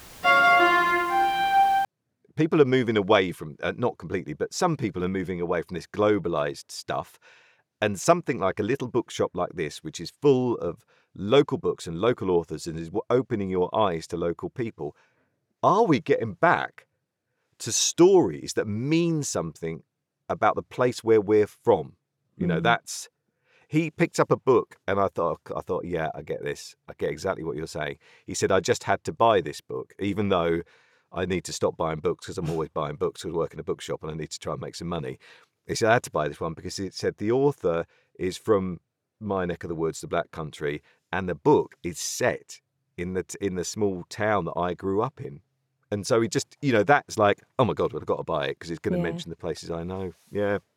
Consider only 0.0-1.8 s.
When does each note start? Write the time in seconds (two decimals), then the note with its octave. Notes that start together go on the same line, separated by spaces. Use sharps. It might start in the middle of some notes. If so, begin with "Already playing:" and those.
0.24 C#5 F5
0.55 F4
1.11 G5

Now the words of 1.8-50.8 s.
people are moving away from uh, not completely, but some people are moving away from this globalized stuff. And something like a little bookshop like this, which is full of local books and local authors and is opening your eyes to local people, are we getting back to stories that mean something about the place where we're from? You know, Mhm. that's he picked up a book and I thought I thought, yeah, I get this. I get exactly what you're saying. He said, I just had to buy this book, even though I need to stop buying books because I'm always buying books because I work in a bookshop and I need to try and make some money. He said I had to buy this one because it said the author is from my neck of the woods, the Black Country, and the book is set in the in the small town that I grew up in. And so he just, you know, that's like, oh my god, well, I've got to buy it because it's going to Yeah. mention the places I know. Yeah,